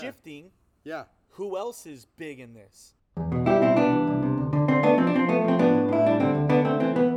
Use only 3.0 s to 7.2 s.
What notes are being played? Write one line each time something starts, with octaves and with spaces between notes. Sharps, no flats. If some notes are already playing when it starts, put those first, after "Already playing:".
E2
B2
G3 E4 G4
B2 C4 E4
C2 B3 D4
E3
C2
C3
D2
D3
D3 C4
A3 B3 D4
F3 C4
D4
F3 C4
A3 B3
F3 C4
A2 B3 D4
A2
A2 E4
G3 D4
D3 C4
D2
D3 B3 D4
A3 C4
E3 C4
E3 B3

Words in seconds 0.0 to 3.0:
shifting. Yeah, Who else is big in this?